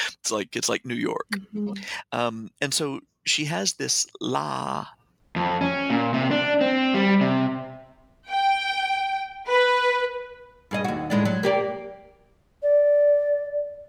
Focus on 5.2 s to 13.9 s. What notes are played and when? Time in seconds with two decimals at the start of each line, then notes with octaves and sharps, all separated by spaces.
5.36 F2
5.61 C#4
5.90 A#2
6.14 C3
6.31 D4
6.61 C4
6.94 G3
7.21 C3
8.30 G5
9.48 B4
10.71 G2 G#4 D#5
10.84 D#2 F#4
11.10 A2 G#3 D4
11.25 F#3
11.43 A#3 G4 D5
12.63 D5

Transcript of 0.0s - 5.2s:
It's like it's like New York, mm-hmm. um, and so she has this la.